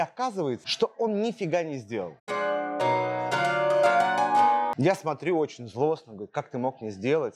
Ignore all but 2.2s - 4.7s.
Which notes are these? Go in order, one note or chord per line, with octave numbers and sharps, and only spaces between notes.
F3 G#3 D4 F#5
B2 F#3 A#3 D#4
D3 F#3 D4 F4 F5
F5
D#5
A#2 F#3 D4 F5
F#5
G#5
A#2 F3 B3 D#4